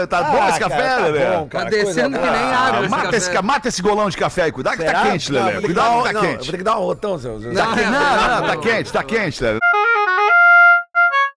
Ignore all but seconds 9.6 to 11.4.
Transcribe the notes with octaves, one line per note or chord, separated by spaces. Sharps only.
F5
G#4
A#4
G#4
F#4
G#4
F5
F5
C#5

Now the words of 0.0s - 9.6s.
Tá Ah, bom esse café, cara, tá Lele? bom, Tá cara, descendo que nem água. Ah, mata, café. esse, mata esse golão de café aí. Cuidado que tá Será? quente, Não, Lele. Cuidado que tá não, quente. Vou ter que dar um rotão, seu. Tá Não, quente. não, Não, não, tá quente, tá quente, Lele.